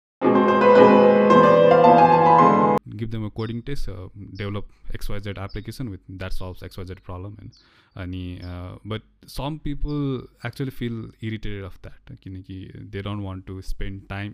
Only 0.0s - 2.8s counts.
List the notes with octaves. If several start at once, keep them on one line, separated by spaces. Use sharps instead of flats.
B2 G#3 C4
C5
C5
B4
B2 G#3 C4 B4
E3 B3 C5
D5
F5
E3 B3 A5
G#5
A5
B5
D3 G#3 B3 C6